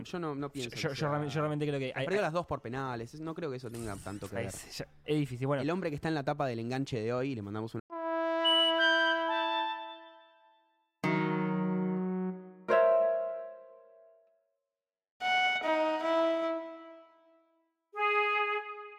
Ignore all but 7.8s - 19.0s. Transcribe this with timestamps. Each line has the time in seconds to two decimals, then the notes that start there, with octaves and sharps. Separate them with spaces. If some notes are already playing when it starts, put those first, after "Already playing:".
7.93 E4
8.45 F#7
8.78 G6
9.28 A5
11.04 D#3 F#3
12.68 A#4 C5 C#5 E5
15.22 F#5
15.63 D#4
16.03 E4
17.94 G#4